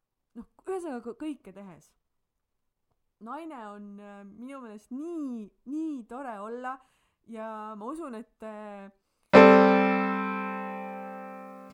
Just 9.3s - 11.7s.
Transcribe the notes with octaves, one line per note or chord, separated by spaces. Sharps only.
G3 C4 A4